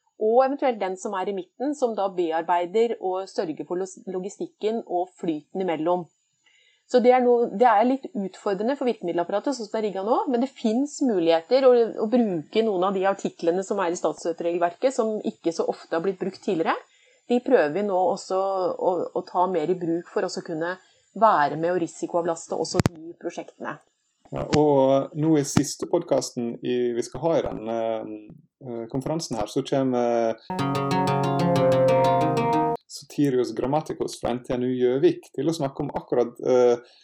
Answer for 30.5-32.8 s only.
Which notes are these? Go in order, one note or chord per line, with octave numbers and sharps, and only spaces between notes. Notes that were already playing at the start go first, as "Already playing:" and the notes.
Already playing: F#3
C#3
C#3
F#3
C#3
F4
F3
C3
C3
A#3
F4
D#3
A#3
D#3